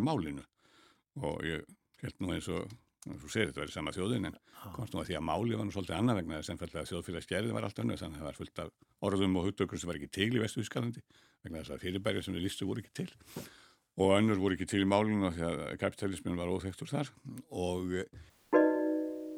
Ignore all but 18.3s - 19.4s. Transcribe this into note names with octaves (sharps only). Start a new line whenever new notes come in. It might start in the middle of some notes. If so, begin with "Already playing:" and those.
D#4 F#4 B4 D5 D#5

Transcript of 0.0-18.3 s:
málinu. Og ég held nú eins og þú segir þetta verið sama þjóðin en komst nú að því að máli var nú svolítið annað vegna þess að þjóðfélagsgerði var allt önnur þannig að það var fullt af orðum og hugdökur sem var ekki til í Vestuðskalandi vegna þess að fyrirbærið sem við listu voru ekki til. Og önnur voru ekki til í málinu því að kapitalismin var óþektur þar. Og